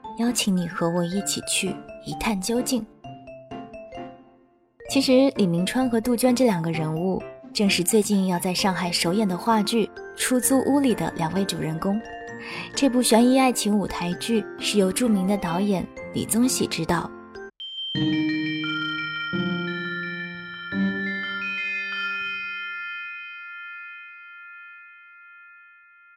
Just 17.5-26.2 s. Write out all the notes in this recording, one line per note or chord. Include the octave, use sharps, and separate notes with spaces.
G7
G7
D#3 A#6
D7
A#6
D7
F6
F6
D7
F6
F3 F6
F6
A6
F6
D7
A6
A6
F6
G3 A6
A6
C7
F6
D#7
C7
C7
F6